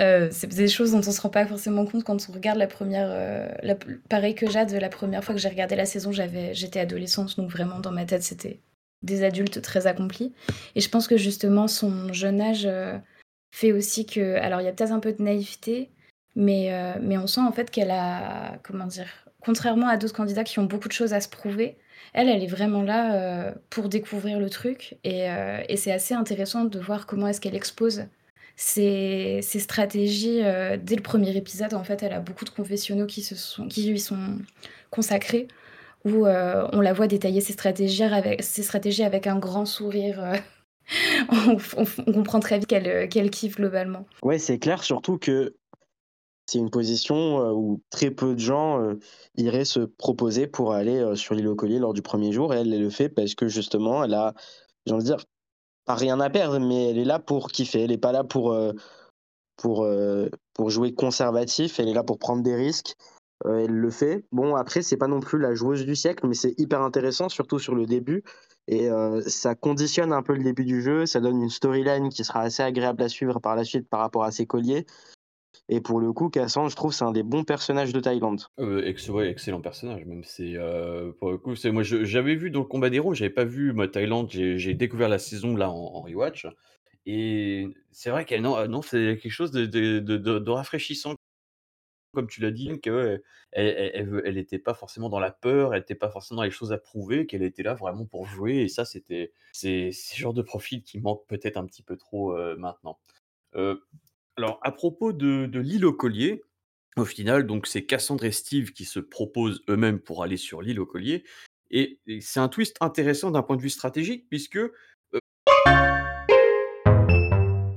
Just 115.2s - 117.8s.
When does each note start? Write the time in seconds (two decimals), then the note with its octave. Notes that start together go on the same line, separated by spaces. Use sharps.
115.47 C#5 D5 C6 C#6 D#6
115.65 C#2 C#3 F5 C#6 G6 A6
116.29 G#4 A#4 C5
116.86 E2 G#2 B2
117.09 F2 E7
117.32 G2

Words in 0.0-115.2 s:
Euh, c'est des choses dont on se rend pas forcément compte quand on regarde la première. Euh, la, pareil que Jade, la première fois que j'ai regardé la saison, j'avais, j'étais adolescente, donc vraiment dans ma tête, c'était des adultes très accomplis. Et je pense que justement, son jeune âge. Fait aussi que. Alors, il y a peut-être un peu de naïveté, mais, euh, mais on sent en fait qu'elle a. Comment dire Contrairement à d'autres candidats qui ont beaucoup de choses à se prouver, elle, elle est vraiment là euh, pour découvrir le truc. Et, euh, et c'est assez intéressant de voir comment est-ce qu'elle expose ses, stratégies. Dès le premier épisode, en fait, elle a beaucoup de confessionnaux qui, se sont, qui lui sont consacrés où on la voit détailler ses stratégies avec, ses stratégies avec un grand sourire on, comprend très vite qu'elle euh, qu kiffe globalement. Ouais, c'est clair, surtout que c'est une position euh, où très peu de gens euh, iraient se proposer pour aller sur l'île au collier lors du premier jour. Et elle, elle le fait parce que justement, elle a, j'ai envie de dire, pas rien à perdre, mais elle est là pour kiffer. Elle n'est pas là pour, pour, pour jouer conservatif. Elle est là pour prendre des risques. Euh, elle le fait. Bon, après, c'est pas non plus la joueuse du siècle, mais c'est hyper intéressant, surtout sur le début. Et euh, ça conditionne un peu le début du jeu. Ça donne une storyline qui sera assez agréable à suivre par la suite par rapport à ses colliers. Et pour le coup, Cassandre, je trouve, c'est un des bons personnages de Thaïlande. Euh, excellent personnage, même. Pour le coup, moi, j'avais vu dans le combat des héros, j'avais pas vu Thaïlande. J'ai découvert la saison là en, rewatch. Et c'est vrai qu'elle non, non c'est quelque chose de, rafraîchissant comme tu l'as dit, qu'elle elle, était pas forcément dans la peur, elle était pas forcément dans les choses à prouver, qu'elle était là vraiment pour jouer. Et ça, c'était c'est ce genre de profil qui manque peut-être un petit peu trop euh, maintenant. Euh, alors, à propos de, de l'île au collier, Au final, donc c'est Cassandre et Steve qui se proposent eux-mêmes pour aller sur l'île au collier. Et, c'est un twist intéressant d'un point de vue stratégique, puisque euh,